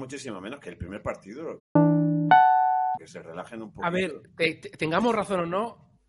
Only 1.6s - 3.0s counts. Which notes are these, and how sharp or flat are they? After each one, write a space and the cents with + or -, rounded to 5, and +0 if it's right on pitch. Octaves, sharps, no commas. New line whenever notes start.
E3 -25 D4 +0
F#5 +5 A5 +0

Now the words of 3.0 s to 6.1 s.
que se relajen un poco. A ver, te- te- tengamos razón o no,